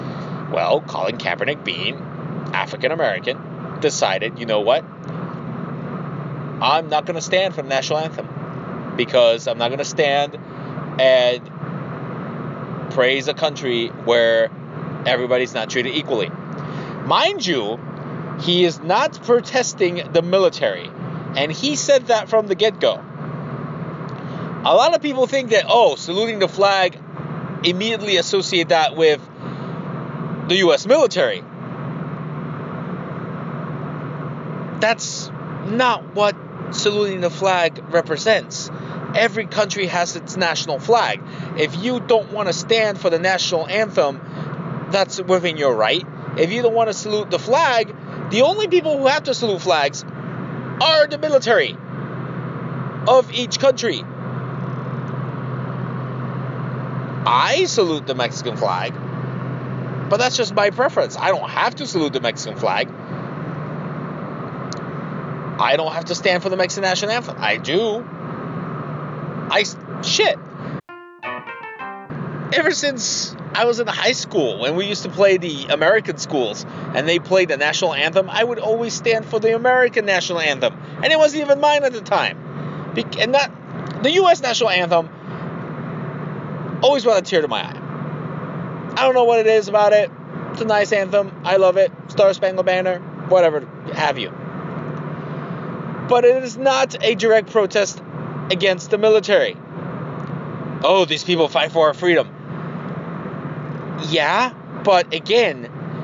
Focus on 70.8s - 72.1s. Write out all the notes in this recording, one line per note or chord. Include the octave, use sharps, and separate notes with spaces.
F4
B3 F#4 D5 D#5 F#5 A5
A#4 C5
A4
G3 C4 C5